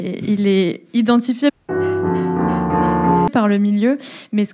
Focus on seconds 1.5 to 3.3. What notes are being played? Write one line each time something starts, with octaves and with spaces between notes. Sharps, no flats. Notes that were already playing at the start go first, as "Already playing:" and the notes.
G2 E3 F#4
F2 D3 F3
D#2 D3 F3 G4
D#2 D3 F3
C#3 F3